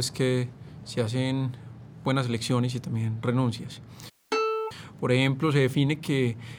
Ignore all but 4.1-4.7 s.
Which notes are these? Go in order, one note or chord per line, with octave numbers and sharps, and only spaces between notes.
A4